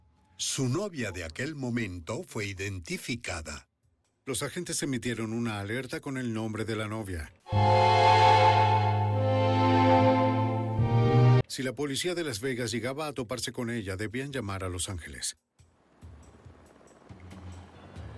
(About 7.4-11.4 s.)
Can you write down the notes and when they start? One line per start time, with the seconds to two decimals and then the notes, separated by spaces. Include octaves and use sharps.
7.52 G#2 F#4 A4 C5 F5 G#5
9.15 C4 F4 A4
9.96 A2
10.78 A#2 D#4 G4 A#4
11.05 B2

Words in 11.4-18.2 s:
Si la policía de Las Vegas llegaba a toparse con ella, debían llamar a Los Ángeles.